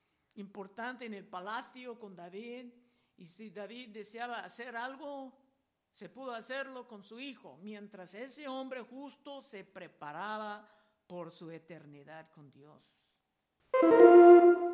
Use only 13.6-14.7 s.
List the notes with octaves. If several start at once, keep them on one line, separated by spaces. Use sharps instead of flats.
C5
E4
A#4
F4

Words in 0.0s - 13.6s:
importante en el palacio con David. Y si David deseaba hacer algo, se pudo hacerlo con su hijo, mientras ese hombre justo se preparaba por su eternidad con Dios.